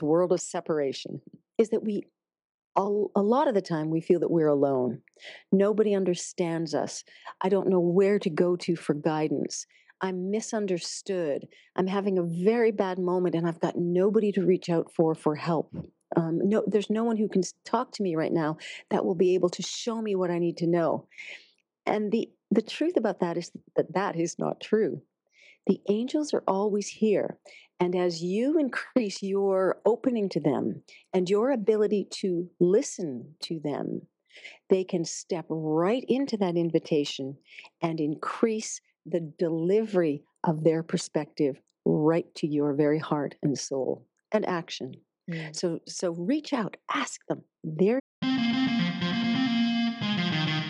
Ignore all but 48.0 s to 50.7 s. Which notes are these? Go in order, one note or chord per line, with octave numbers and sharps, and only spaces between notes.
C4
A#3
C4
A#3
F3
F3
A#3
A#3
C4
A#3
G#3
F3
D#3
D#3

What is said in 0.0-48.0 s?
world of separation is that we a lot of the time we feel that we're alone. Nobody understands us. I don't know where to go to for guidance. I'm misunderstood. I'm having a very bad moment and I've got nobody to reach out for for help. Um, no, there's no one who can talk to me right now that will be able to show me what I need to know. And the the truth about that is that that is not true. The angels are always here. And as you increase your opening to them and your ability to listen to them, they can step right into that invitation and increase the delivery of their perspective right to your very heart and soul and action. Mm. So so reach out, ask them. They're